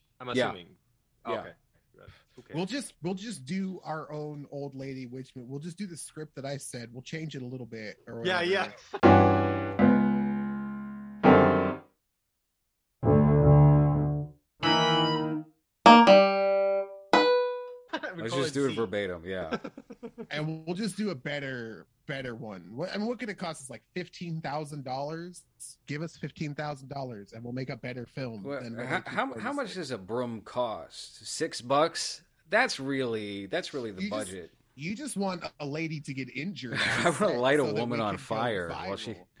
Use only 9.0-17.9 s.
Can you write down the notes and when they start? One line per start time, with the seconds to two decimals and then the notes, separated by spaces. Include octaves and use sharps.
9.03 G2 E3 C#4 F#4
9.79 C#2 B3
11.24 F#2 D3 D#3 G3 C4
13.05 D2
13.42 D2
14.64 D#3 E3 A#3 D#4 E4 B5
15.86 A#3
16.07 G3
17.13 B4